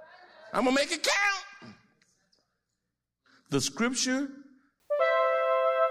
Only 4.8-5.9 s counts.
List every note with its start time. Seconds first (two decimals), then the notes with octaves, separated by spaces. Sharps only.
4.90 D5
4.99 C5 E5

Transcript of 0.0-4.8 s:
I'm going to make it count. The scripture